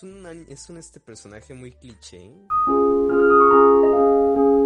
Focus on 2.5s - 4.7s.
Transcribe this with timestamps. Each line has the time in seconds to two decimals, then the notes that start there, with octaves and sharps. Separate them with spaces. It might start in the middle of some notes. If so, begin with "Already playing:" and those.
Already playing: D#6
2.67 C#4 F4 G#4
3.09 C#4 F4 G#4 F6
3.20 F6
3.30 D#6
3.40 C#6
3.51 C#4 F4 G#4 A#5
3.83 D#5
3.93 C#4 G#4 F5
4.35 C#4 G#4